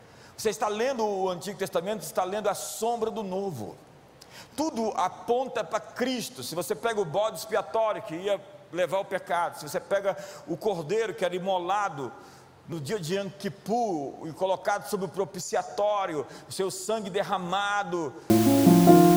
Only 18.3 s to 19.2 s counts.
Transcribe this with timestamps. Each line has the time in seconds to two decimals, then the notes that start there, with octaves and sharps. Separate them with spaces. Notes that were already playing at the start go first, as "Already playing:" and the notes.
Already playing: A2 F4
18.46 C#4
18.66 F3
18.87 D#3 F4